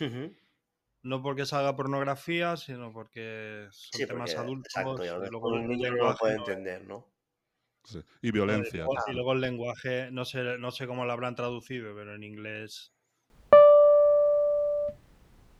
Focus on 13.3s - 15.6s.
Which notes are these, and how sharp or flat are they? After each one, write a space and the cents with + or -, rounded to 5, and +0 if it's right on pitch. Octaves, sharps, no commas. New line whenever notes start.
D5 -5